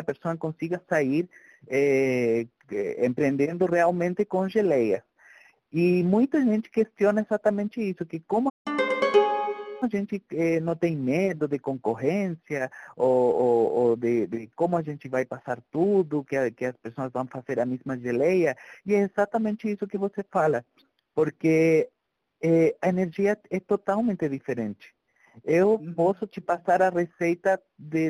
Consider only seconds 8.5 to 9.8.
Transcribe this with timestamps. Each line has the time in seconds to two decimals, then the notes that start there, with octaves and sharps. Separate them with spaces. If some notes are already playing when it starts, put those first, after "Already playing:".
8.67 D4
8.78 C5
8.90 C5
9.02 C#5
9.14 G#4